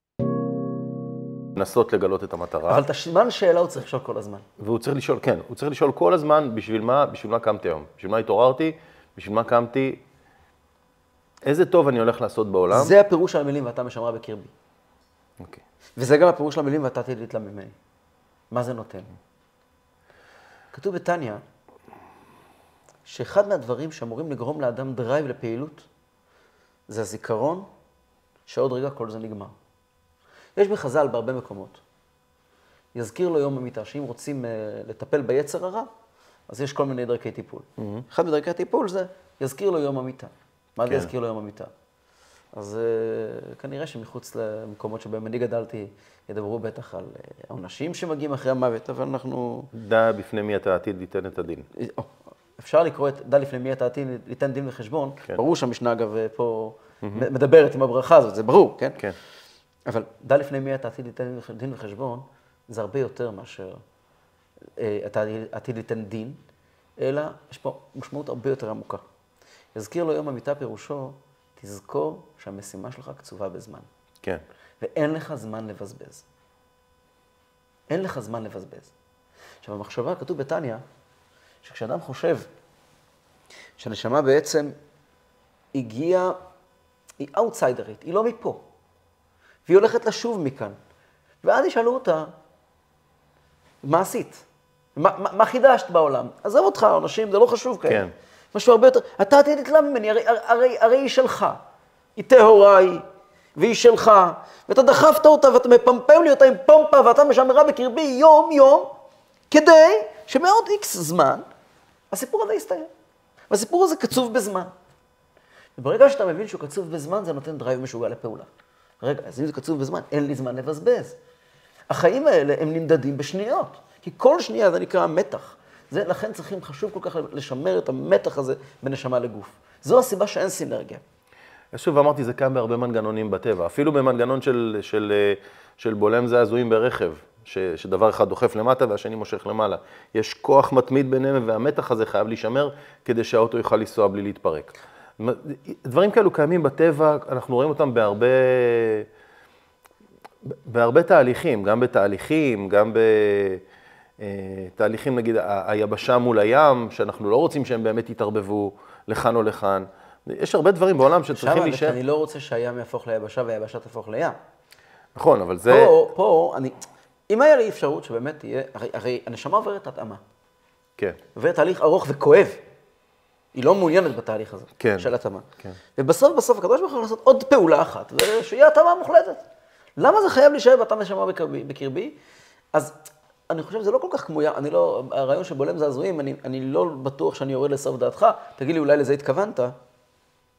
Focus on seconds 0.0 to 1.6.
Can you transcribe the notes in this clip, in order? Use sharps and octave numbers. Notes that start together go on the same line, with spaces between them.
C3 E3 G3 A#3 C#5